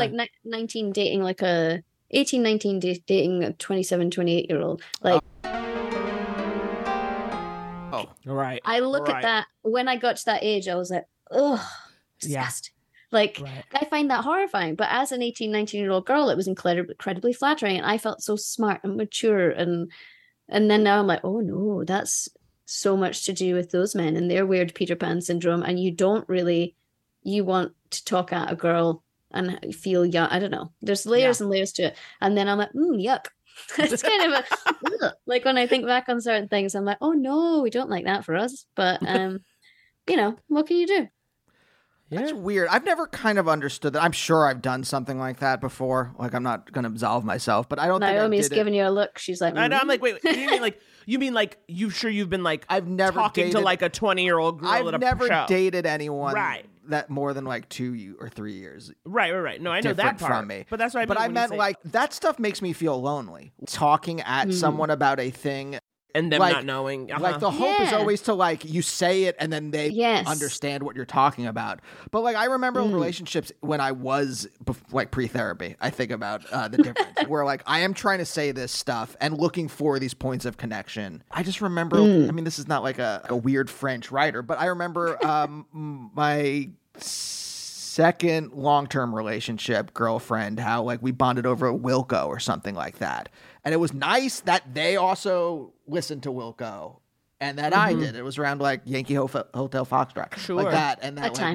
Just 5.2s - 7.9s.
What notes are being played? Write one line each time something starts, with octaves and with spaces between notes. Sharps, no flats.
A3 F#4
A#3
A3
G#3
G3 A#4 D#5
G#3
G3 E4
G4 C5
F3 G#4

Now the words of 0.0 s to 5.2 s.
like ni- 19 dating like a 18 19 dating a 27 28 year old like